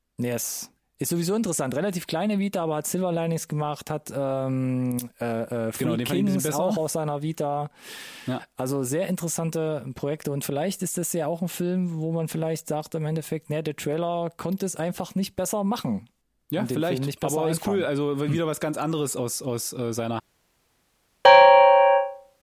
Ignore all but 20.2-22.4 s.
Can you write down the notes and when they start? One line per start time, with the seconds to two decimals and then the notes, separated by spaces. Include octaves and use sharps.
21.25 C5 C#5 G5 A#5